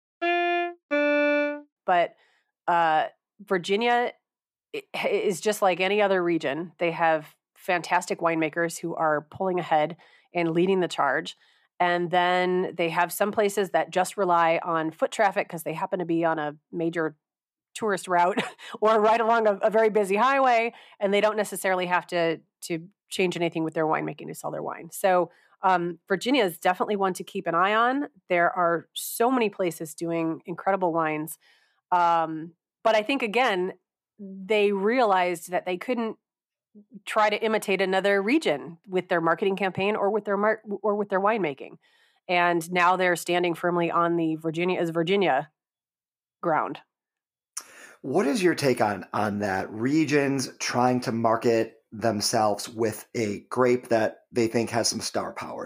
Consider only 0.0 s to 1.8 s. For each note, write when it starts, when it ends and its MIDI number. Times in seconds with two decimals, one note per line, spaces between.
0.22 0.67 65
0.92 1.58 62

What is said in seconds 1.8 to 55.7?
But uh, Virginia is just like any other region. They have fantastic winemakers who are pulling ahead and leading the charge. And then they have some places that just rely on foot traffic because they happen to be on a major tourist route or right along a, a, very busy highway, and they don't necessarily have to to change anything with their winemaking to sell their wine. So um, Virginia is definitely one to keep an eye on. There are so many places doing incredible wines, um, but I think again they realized that they couldn't try to imitate another region with their marketing campaign or with their mar- or with their winemaking. And now they're standing firmly on the Virginia as Virginia ground. What is your take on on that? Regions trying to market themselves with a grape that they think has some star power.